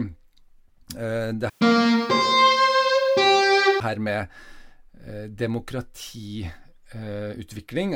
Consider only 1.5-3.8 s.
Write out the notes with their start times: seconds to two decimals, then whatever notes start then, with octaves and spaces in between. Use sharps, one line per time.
1.62 A#3
2.11 C5
3.17 G4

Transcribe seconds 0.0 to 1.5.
eh, det